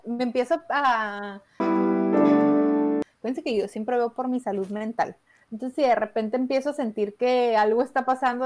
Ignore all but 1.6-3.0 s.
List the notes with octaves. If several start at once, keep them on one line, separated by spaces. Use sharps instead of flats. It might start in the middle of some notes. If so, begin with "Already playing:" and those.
Already playing: G3 B3 E4 B4
D3 A3 D4 A4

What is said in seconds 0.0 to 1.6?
me empiezo a